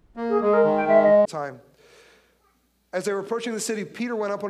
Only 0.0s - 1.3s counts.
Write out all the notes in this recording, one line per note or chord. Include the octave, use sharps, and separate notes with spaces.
A#3
G#4
G#3 G#4
A#4
D#3
G5
G#3 E5
D#5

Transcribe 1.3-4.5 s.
time. As they were approaching the city, Peter went up on